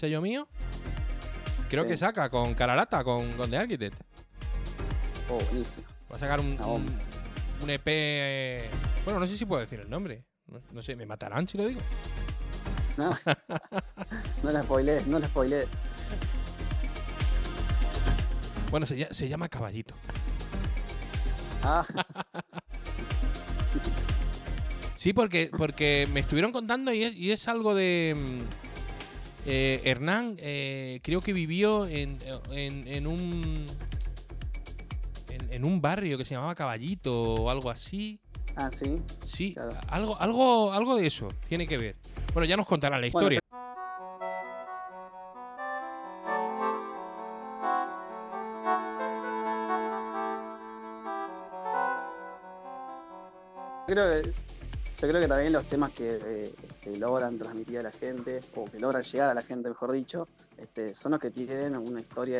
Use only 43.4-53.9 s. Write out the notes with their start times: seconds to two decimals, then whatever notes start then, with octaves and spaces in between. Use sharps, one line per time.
43.52 B3
43.76 F#4
43.98 F#3
44.20 F#3 E5
44.43 B3
44.66 F#4
44.90 F#3
45.12 F#3
45.34 B3
45.57 C4 D5
45.81 E4
46.03 F#3
46.25 A3 D5
46.48 C4
46.60 G4
46.72 E4
46.95 F#3
47.17 A3
47.40 C4
47.62 E4 F#4
47.86 F#3
48.09 A3
48.31 A3 G4
48.54 E4
48.66 F#4
48.77 A3
48.99 E4 C5
49.23 A3 B4
49.45 E4 A4
49.68 A3 F#4
49.90 E4 G4
50.13 A3 G4
50.37 E4
50.60 A3
50.82 E4
51.04 E4 G4
51.27 F#3
51.51 F#3
51.65 A4
51.73 C4 B4
51.96 E4
52.18 F#3
52.41 F#3
52.64 C4
52.87 E4
53.09 F#3
53.32 F#3
53.56 C4